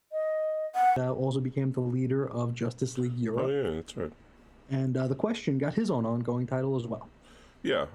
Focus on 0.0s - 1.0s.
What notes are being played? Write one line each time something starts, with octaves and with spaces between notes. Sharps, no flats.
D#5
F#5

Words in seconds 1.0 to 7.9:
uh, also became the leader of Justice League Europe. Oh yeah, that's right. And uh, the Question got his own ongoing title as well. Yeah,